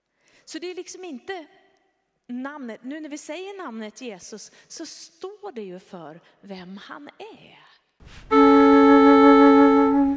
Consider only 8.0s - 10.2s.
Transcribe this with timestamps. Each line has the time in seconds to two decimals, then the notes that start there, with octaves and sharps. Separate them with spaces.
8.32 C#4 A4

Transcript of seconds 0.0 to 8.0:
Så det är liksom inte namnet, nu när vi säger namnet Jesus så står det ju för vem han är.